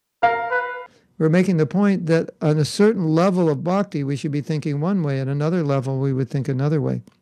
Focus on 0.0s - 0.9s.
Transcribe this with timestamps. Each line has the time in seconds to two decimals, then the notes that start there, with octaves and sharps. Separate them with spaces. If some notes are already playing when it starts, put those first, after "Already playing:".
0.23 A#4 F5
0.51 B4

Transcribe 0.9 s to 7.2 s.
we're making the point that on a certain level of bhakti, we should be thinking one way, at another level, we would think another way.